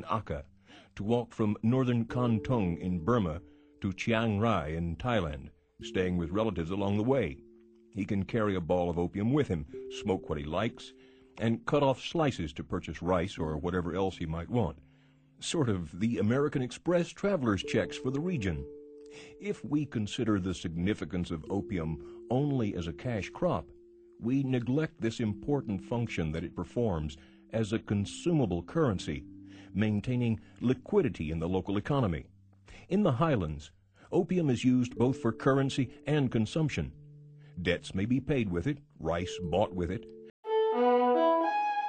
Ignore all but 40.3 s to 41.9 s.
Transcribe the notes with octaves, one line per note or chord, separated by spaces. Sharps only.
A4
B3
E4
G#5